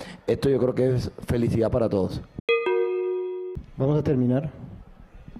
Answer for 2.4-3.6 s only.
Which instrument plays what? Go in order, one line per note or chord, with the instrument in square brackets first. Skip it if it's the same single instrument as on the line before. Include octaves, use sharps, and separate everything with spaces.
[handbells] A#4
F#4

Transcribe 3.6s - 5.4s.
Vamos a terminar.